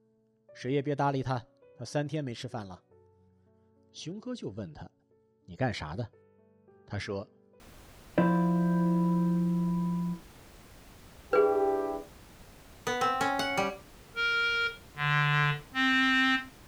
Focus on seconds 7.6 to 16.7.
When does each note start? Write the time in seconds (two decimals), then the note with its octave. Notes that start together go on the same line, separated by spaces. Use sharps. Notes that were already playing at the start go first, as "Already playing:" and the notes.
8.18 F3 E4 C5 D5
11.33 D4 E4 G4 G#4 B4
12.87 B3
13.01 C4
13.21 C#4
13.39 F#5
13.57 G3
14.16 A#4
14.97 D3
15.74 C4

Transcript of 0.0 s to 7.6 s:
：“谁也别搭理他，他三天没吃饭了。”熊哥就问他：“你干啥的？”他说